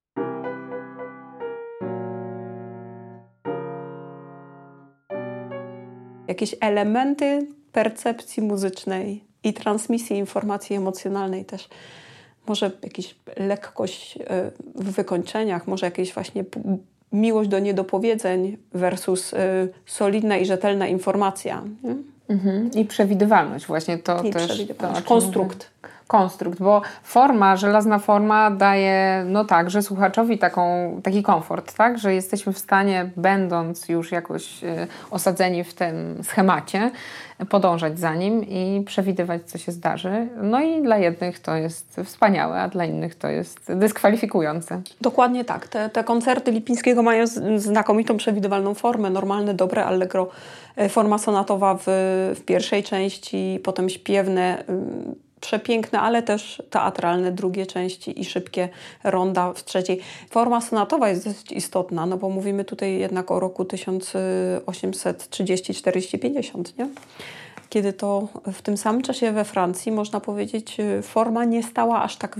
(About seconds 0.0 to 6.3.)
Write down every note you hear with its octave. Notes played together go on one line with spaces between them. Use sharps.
C3 E3 G3 A#4
B4
B4
B4
A#4
A#2 F#3
C#3 F3 A#4
B2 G3 D5
C#5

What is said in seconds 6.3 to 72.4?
Jakieś elementy percepcji muzycznej i transmisji informacji emocjonalnej też. Może jakaś lekkość e, w wykończeniach, może jakieś właśnie miłość do niedopowiedzeń versus y, solidna i rzetelna informacja. Mhm. I przewidywalność, właśnie to I też. To, konstrukt. Mówię. Konstrukt, bo forma, żelazna forma daje, no tak, że słuchaczowi taką, taki komfort, tak, że jesteśmy w stanie, będąc już jakoś y, osadzeni w tym schemacie, podążać za nim i przewidywać, co się zdarzy. No i dla jednych to jest wspaniałe, a dla innych to jest dyskwalifikujące. Dokładnie tak. Te, te koncerty Lipińskiego mają znakomitą, przewidywalną formę. Normalne, dobre allegro, e, forma sonatowa w, w pierwszej części, potem śpiewne przepiękne, ale też teatralne drugie części i szybkie ronda w trzeciej. Forma sonatowa jest dosyć istotna, no bo mówimy tutaj jednak o roku 1830, 40, 50, nie? Kiedy to w tym samym czasie we Francji, można powiedzieć, forma nie stała aż tak